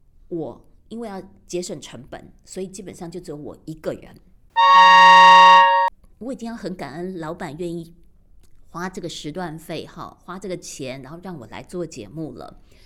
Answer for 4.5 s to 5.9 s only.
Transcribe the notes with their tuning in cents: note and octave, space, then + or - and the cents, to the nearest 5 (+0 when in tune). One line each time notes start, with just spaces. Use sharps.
C#5 +0 A#5 +0